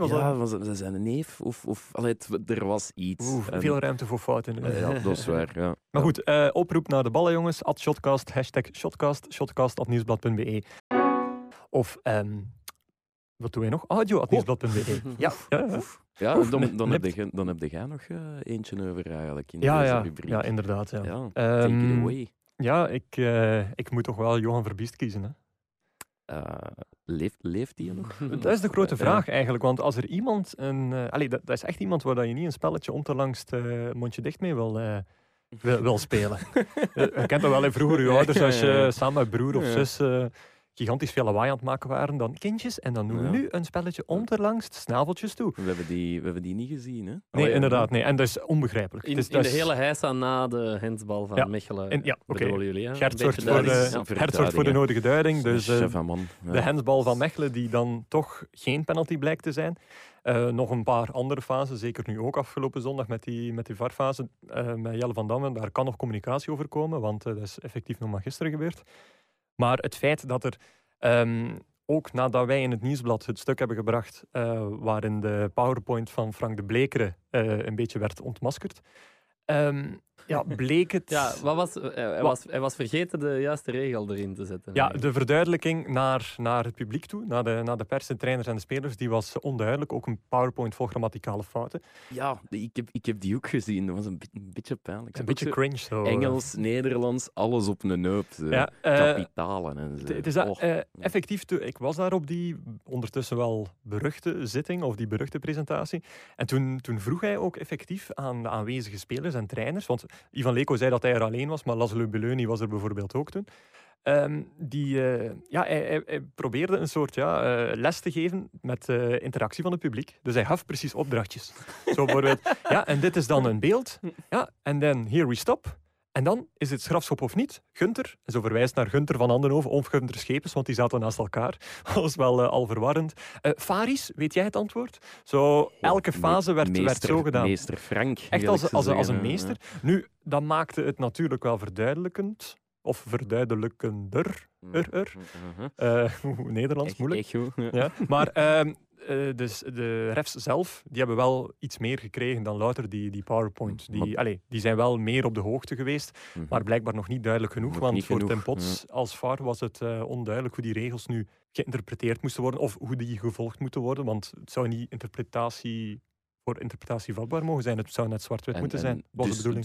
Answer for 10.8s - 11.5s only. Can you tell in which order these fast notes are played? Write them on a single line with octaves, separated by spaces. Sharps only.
B3 F#4 C#4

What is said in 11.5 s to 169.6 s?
Of, ehm, wat doen wij nog? Audio at nieuwsblad.be. Ja, ja, ja. Oef, dan, dan, heb je, dan heb jij nog eh, eentje over eigenlijk in Ja, deze ja, rubriek. ja, inderdaad. Ja, Ja, take Ehm, it away. ja ik, eh, ik moet toch wel Johan Verbiest kiezen. Hè? Eh, leeft, leeft die nog? Dat is de grote vraag eigenlijk. Want als er iemand een. allee, dat, dat is echt iemand waar dat je niet een spelletje om te langst eh, mondje dicht mee wil, wil, wil spelen. Je kent dat wel in vroeger, je ouders, als je samen met broer of zus. Gigantisch veel lawaai aan het maken waren. Dan kindjes, en dan doen we Ja. nu een spelletje onderlangs de snaveltjes toe. We hebben die, we hebben die niet gezien, hè? Nee, inderdaad. Nee. En dat is onbegrijpelijk. In, Het is- in de is- hele heisa na de hensbal van Ja. Mechelen En- ja, oké. bedoelen jullie. Hè? Gert zorgt voor de, duidelijk. Ja, Gert zorgt voor de verduidingen. nodige duiding. Dus eh, Chef en man. Ja. de hensbal van Mechelen, die dan toch geen penalty blijkt te zijn. Eh, nog een paar andere fasen, zeker nu ook afgelopen zondag met die, met die VAR-fase eh, met Jelle van Damme. Daar kan nog communicatie over komen, want dat is effectief nog maar gisteren gebeurd. Maar het feit dat er, ehm, ook nadat wij in het nieuwsblad het stuk hebben gebracht, eh, waarin de PowerPoint van Frank de Blekeren eh, een beetje werd ontmaskerd, ehm, ja, bleek het... Ja, wat was, eh, hij, was, hij was vergeten de juiste regel erin te zetten. Ja, de verduidelijking naar, naar het publiek toe, naar de, naar de pers, de trainers en de spelers, die was onduidelijk. Ook een PowerPoint vol grammaticale fouten. Ja, ik heb, ik heb die ook gezien. Dat was een, beetje pijnlijk. Een beetje cringe zo. eh. Engels, Nederlands, alles op een neup. zo. Ja, eh, Kapitalen en zo. het- is dat, effectief, toe- ik was daar op die ondertussen wel beruchte zitting, of die beruchte presentatie. En toen, toen vroeg hij ook effectief aan de aanwezige spelers en trainers, want Ivan Leko zei dat hij er alleen was, maar Laszlo Beleuni was er bijvoorbeeld ook toen. Ehm, die, eh, ja, hij, probeerde een soort ja, eh, les te geven met eh, interactie van het publiek. Dus hij gaf precies opdrachtjes. Zo bijvoorbeeld, ja, en dit is dan een beeld. Ja, en dan here we stop. En dan is het strafschop of niet. Gunter, en zo verwijst naar Gunter van Andenhoven of Gunter Schepens, want die zaten naast elkaar. Dat was wel eh, al verwarrend. Eh, Faris, weet jij het antwoord? Zo, elke fase werd, werd zo gedaan. Meester Frank. Echt als, als, als een meester. Nu, dat maakte het natuurlijk wel verduidelijkend. Of verduidelijkender. ja. Er, er. Eh, Nederlands, moeilijk. echt goed, ja. Ja. Maar dus de refs zelf, die hebben wel iets meer gekregen dan louter die, die PowerPoint. Die, Maar- die zijn wel meer op de hoogte geweest, Mhm. maar blijkbaar nog niet duidelijk genoeg. Nog want voor genoeg, Tim Potts als VAR was het eh, onduidelijk hoe die regels nu geïnterpreteerd moesten worden of hoe die gevolgd moeten worden. Want het zou niet interpretatie voor interpretatie vatbaar mogen zijn. Het zou net zwart-wit En- moeten en zijn, was dus, de bedoeling.